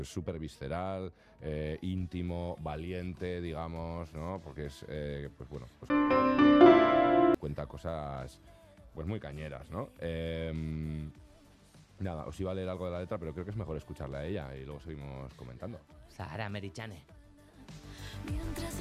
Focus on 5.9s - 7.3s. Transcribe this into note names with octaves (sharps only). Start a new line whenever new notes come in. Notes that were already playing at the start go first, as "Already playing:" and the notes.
Already playing: C4 D4
C4
D4
F4
E4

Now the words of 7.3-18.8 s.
cuenta cosas pues muy cañeras, ¿no? Em, Nada, os iba a leer algo de la letra, pero creo que es mejor escucharla a ella y luego seguimos comentando. Sahara Merichane. Mientras